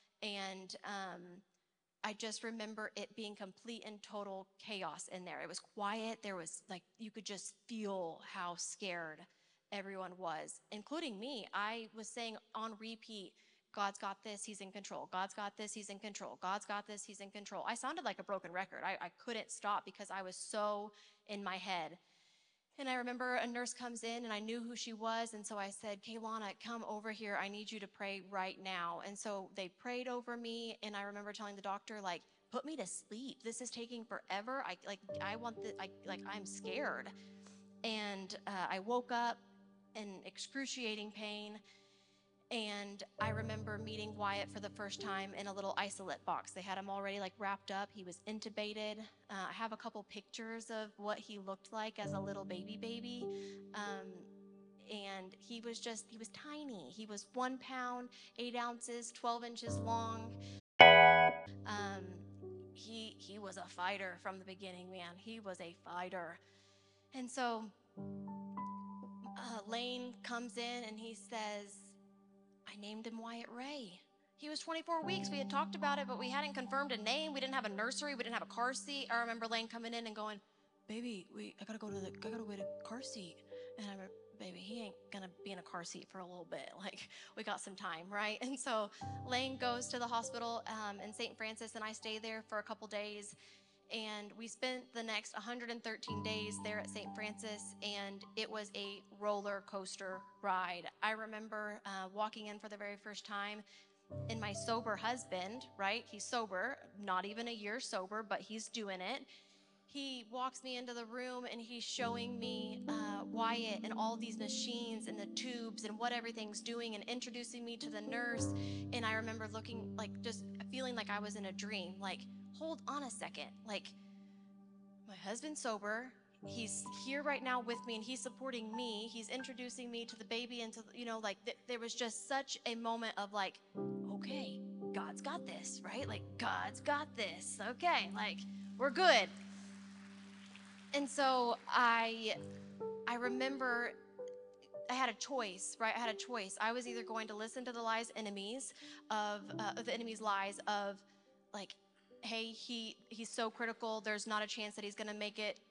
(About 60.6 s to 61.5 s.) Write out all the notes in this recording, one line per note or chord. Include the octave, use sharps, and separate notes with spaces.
E2 F#5 G#5 B5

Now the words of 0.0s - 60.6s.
And um, I just remember it being complete and total chaos in there. It was quiet. There was like, you could just feel how scared everyone was, including me. I was saying on repeat, God's got this, he's in control. God's got this, he's in control. God's got this, he's in control. I sounded like a broken record. I, I couldn't stop because I was so in my head. And I remember a nurse comes in and I knew who she was. And so I said, Kaylana, come over here. I need you to pray right now. And so they prayed over me. And I remember telling the doctor, like, put me to sleep. This is taking forever. I like, I want the, I like, I'm scared. And uh, I woke up in excruciating pain. And I remember meeting Wyatt for the first time in a little isolette box. They had him already like wrapped up. He was intubated. Uh, I have a couple pictures of what he looked like as a little baby baby. Um, and he was just, he was tiny. He was one pound, eight ounces, 12 inches long.